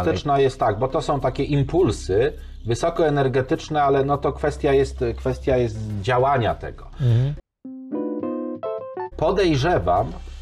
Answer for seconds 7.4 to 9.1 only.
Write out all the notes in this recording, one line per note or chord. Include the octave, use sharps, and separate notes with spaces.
C4
A3 D4 D#4 F4 F#4 B4
B3 D#4 F4 C5
A4 C5 E5
C5
F#4 A5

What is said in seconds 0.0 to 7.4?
akustyczna jest tak, bo to są takie impulsy wysokoenergetyczne, ale no to kwestia jest, kwestia jest działania tego. Mhm.